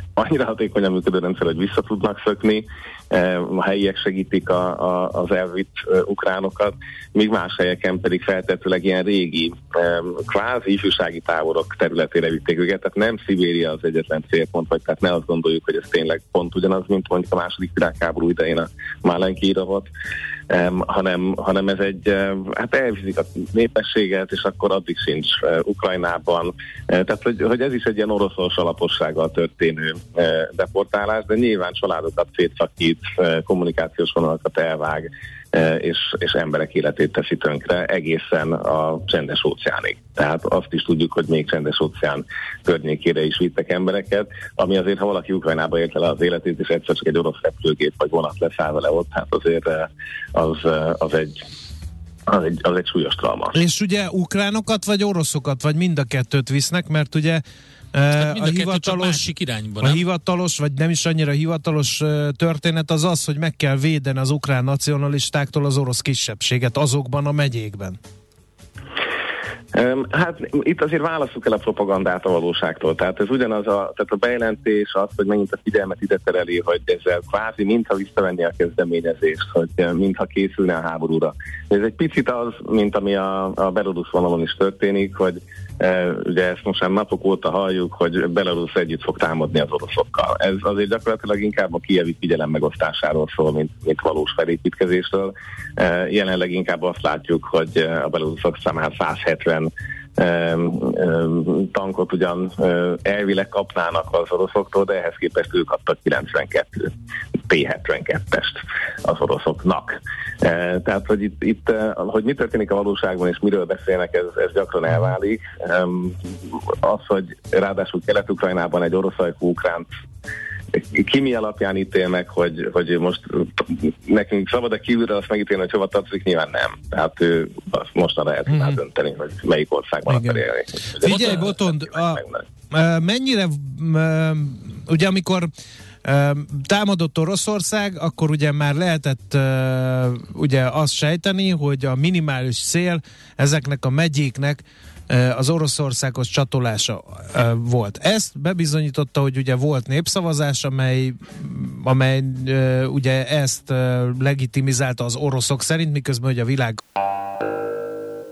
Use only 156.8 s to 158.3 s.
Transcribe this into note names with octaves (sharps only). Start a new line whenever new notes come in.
G2
G#1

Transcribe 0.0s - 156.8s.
annyira hatékonyan működő rendszer, hogy vissza tudnak szökni, e, a helyiek segítik a, a, az elvitt e, ukránokat, míg más helyeken pedig feltetőleg ilyen régi, e, kvázi ifjúsági táborok területére vitték őket, tehát nem Szibéria az egyetlen célpont, vagy tehát ne azt gondoljuk, hogy ez tényleg pont ugyanaz, mint mondjuk a második világháború idején a Málenki iravat, um, hanem, hanem ez egy, um, hát elviszik a népességet, és akkor addig sincs uh, Ukrajnában. Uh, tehát, hogy, hogy ez is egy ilyen oroszos alapossággal történő uh, deportálás, de nyilván családokat szétszakít, uh, kommunikációs vonalakat elvág, és, és emberek életét teszi tönkre egészen a csendes óceánig. Tehát azt is tudjuk, hogy még csendes óceán környékére is vittek embereket, ami azért, ha valaki Ukrajnába érte le az életét, és egyszer csak egy orosz repülőgép vagy vonat leszáll vele ott, hát azért az, az egy az egy, az egy súlyos trauma. És ugye ukránokat vagy oroszokat, vagy mind a kettőt visznek, mert ugye Hát a, hivatalos, irányba, a hivatalos, vagy nem is annyira hivatalos történet az az, hogy meg kell védeni az ukrán nacionalistáktól az orosz kisebbséget azokban a megyékben. Hát itt azért válaszuk el a propagandát a valóságtól. Tehát ez ugyanaz a, tehát a bejelentés az, hogy megint a figyelmet ide tereli, hogy ezzel kvázi mintha visszavenni a kezdeményezést, hogy mintha készülne a háborúra. Ez egy picit az, mint ami a, a Belarus vonalon is történik, hogy ugye ezt most már napok óta halljuk, hogy Belarus együtt fog támadni az oroszokkal. Ez azért gyakorlatilag inkább a kievi figyelem megosztásáról szól, mint, mint valós felépítkezésről. E, jelenleg inkább azt látjuk, hogy a belarusok számára 170 tankot ugyan elvileg kapnának az oroszoktól, de ehhez képest ők kaptak 92 P-72-est az oroszoknak. Tehát, hogy itt, itt, hogy mi történik a valóságban és miről beszélnek, ez, ez gyakran elválik. Az, hogy ráadásul Kelet-Ukrajnában egy orosz ukránt ki mi alapján ítél meg, hogy, hogy most nekünk szabad-e kívülre azt megítélni, hogy hova tartozik, nyilván nem. Tehát ő azt mostanra lehet mm-hmm. dönteni, hogy melyik országban akar élni. Figyelj, Botond, a, a, mennyire, ugye amikor támadott Oroszország, akkor ugye már lehetett uh, ugye azt sejteni, hogy a minimális cél ezeknek a megyéknek az Oroszországhoz csatolása volt. Ezt bebizonyította, hogy ugye volt népszavazás, amely, amely ugye ezt legitimizálta az oroszok szerint, miközben hogy a világ